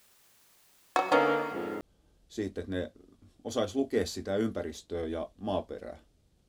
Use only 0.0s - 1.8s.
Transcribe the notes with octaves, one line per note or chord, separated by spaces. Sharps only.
F#3 F#4
D3 A#3 B3 C#4 D#4
F2 G#2